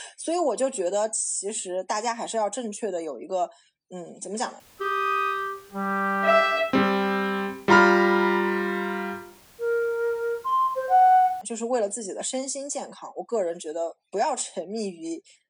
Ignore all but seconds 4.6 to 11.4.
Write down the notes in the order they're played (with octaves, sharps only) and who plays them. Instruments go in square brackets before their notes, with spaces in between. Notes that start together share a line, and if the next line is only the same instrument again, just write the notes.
[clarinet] G4 [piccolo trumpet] D#6
[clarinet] G3 [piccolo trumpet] G4
[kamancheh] E5
[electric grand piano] G3 C4
G3 F4 A#5 B5 F6
[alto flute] A#4
C6
C5
F#5